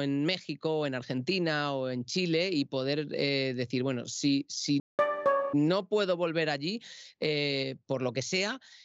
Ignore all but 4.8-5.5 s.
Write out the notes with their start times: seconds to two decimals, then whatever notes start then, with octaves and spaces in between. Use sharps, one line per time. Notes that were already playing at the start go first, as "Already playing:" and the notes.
4.99 D5
5.26 C#5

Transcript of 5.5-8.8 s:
no puedo volver allí, eh, por lo que sea,